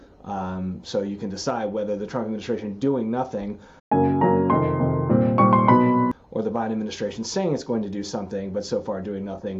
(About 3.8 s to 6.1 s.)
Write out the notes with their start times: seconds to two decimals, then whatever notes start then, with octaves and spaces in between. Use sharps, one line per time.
3.91 F#2 C#3 F#3 A#3 G#5
4.21 F#2 C#3 F#3 A#3 A#5
4.50 F2 C3 D#3 C6
4.80 F2 C3 D#3
5.09 A#2 G3 C4
5.38 A#2 G3 C4 C#6
5.53 C6
5.67 B2 F#3 B3 B5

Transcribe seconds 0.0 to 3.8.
Um, so you can decide whether the Trump administration doing nothing